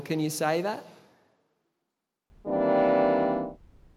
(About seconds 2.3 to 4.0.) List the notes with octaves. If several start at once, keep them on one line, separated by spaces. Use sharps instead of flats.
D#3 E3 G3 A#3 C4 D4